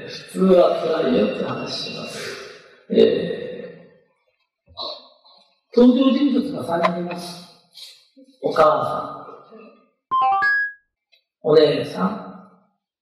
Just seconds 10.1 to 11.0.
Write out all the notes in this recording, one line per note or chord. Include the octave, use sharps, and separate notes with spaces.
C6
G5
D6
G#6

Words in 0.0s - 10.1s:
普通は辛いよって話します。えー、登場人物が3人います。お母さん、